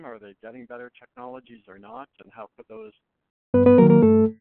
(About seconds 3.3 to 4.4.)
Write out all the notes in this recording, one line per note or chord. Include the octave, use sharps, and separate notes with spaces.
G2 B3 B4
B3 B4
D#3 F#3 A#3 A#4
A#3 A#4
G2 A3 A4